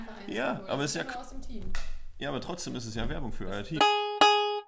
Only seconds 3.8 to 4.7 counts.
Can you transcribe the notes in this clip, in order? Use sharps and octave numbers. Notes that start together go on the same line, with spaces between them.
G#4
G#4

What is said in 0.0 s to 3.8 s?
Ja, ja, aber es ist ja. Aus dem Team. Ja, aber trotzdem ist es ja Werbung für das, euer Team.